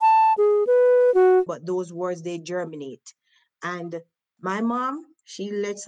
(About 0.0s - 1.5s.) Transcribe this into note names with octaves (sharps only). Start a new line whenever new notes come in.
A5
G#4
B4
F#4